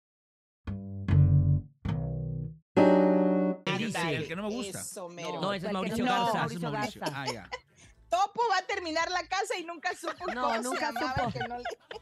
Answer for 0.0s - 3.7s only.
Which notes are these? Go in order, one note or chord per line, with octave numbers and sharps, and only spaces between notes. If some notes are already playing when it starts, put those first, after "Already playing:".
G2
F#1 D3
B1 D#3
F#3 D4 D#4 G4 G#4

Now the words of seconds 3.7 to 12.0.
Erice, el que no me gusta. Eso, mero. No, ese es Mauricio no- Garza. Ah, Mauricio. Garza. Ah, ya. Topo va a terminar la casa y nunca supo No, cómo se nunca llamaba, supo. que no le-